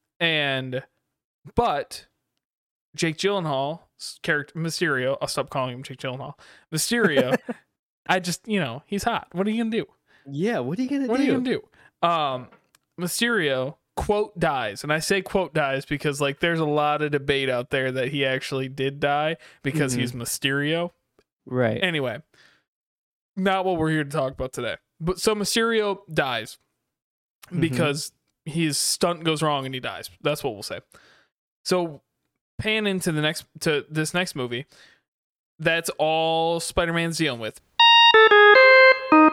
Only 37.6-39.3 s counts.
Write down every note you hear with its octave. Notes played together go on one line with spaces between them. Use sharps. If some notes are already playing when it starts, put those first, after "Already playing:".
A#5
A4
G#4
C5
D#4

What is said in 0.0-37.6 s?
and but Jake Gyllenhaal's character Mysterio, I'll stop calling him Jake Gyllenhaal. Mysterio, I just you know he's hot. What are you gonna do? yeah. What are you gonna What do? What are you gonna do? Um, Mysterio quote dies, and I say quote dies because like there's a lot of debate out there that he actually did die because Mhm. he's Mysterio. Right. Anyway, not what we're here to talk about today. But so Mysterio dies Mhm. because his stunt goes wrong and he dies. That's what we'll say. So pan into the next to this next movie. That's all Spider-Man's dealing with.